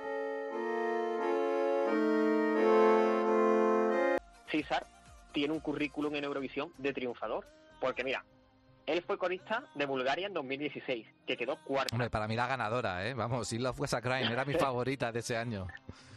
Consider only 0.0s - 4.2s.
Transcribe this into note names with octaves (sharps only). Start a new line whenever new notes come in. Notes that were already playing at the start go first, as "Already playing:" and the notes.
Already playing: C#4 A4 D#5
A#3 F4 A4 D#5
C#4 F4 A4 C#5
A3 D#4 A#4 D#5
A3 C4 F4 A4 C#5
A3 C4 F4
C#4 F4 C5 D#5